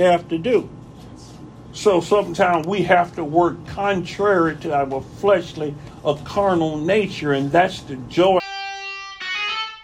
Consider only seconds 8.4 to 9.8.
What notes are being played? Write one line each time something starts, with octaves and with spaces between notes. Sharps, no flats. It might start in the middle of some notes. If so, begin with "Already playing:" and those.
Already playing: G4
F#4
G#4
A4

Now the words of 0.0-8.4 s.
have to do so sometimes we have to work contrary to our fleshly or carnal nature, and that's the joy